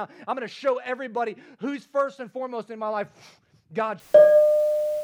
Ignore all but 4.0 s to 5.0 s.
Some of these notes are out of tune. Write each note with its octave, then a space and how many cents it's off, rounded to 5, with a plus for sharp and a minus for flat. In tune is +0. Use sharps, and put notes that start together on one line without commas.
D5 +45